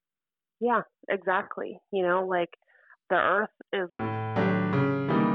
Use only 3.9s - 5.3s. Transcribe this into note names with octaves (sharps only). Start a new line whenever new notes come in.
A2
F#3 A3 D4 G4
C#3
E3 G3 A#3 D#4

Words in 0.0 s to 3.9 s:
Yeah, exactly. You know, like the Earth is